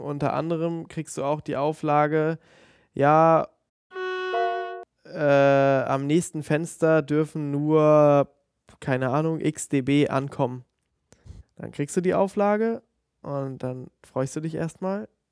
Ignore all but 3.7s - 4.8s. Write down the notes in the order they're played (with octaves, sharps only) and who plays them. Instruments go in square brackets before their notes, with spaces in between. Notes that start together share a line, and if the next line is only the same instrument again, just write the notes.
[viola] F#4
[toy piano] A#4 F5 B5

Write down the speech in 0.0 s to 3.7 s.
Unter anderem kriegst du auch die Auflage, ja,